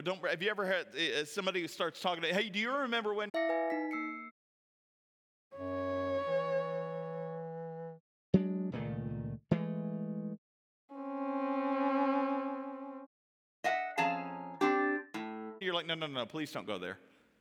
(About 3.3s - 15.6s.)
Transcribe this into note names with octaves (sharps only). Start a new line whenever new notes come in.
E4 E5 F5 D6 A#6 C#7
B4 G#5
D#4 B6
A#3 E6 C7 C#7
F#2 C#5
E3
F#3 G#3 D4
C#2 A#2 D#3 A3
E3 G#3 A3
C4 C#4
D#5 E5 F#5
F2 C#4 G#4 F5 A5 A#5
C4 D4 G4
A2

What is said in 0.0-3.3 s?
Don't. Have you ever had uh, uh somebody who starts talking? To, hey, do you remember when?